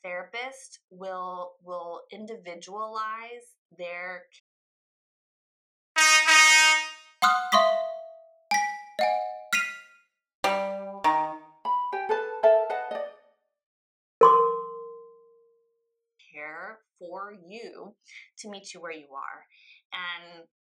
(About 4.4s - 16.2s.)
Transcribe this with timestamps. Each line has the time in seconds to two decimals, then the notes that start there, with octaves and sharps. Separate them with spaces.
5.96 D#4
6.26 D#4
7.22 F#5 C6 D#6 F6 F#6
7.52 E5 F5 C6 C#6 D#6 B6
8.51 G#5 B6
8.99 D#5 F#5 G#5
9.53 F6 B6 C7 D#7 F7
10.44 G3
11.04 D#3
11.65 B5
11.92 G4 G5 G#5
12.09 A4 B4 A5
12.43 A4 A#4 E5 A5
12.70 B4 D#5 F#5 A5
12.91 D5 D#5
14.21 A#4 C6 D6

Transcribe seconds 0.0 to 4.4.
therapist will will individualize their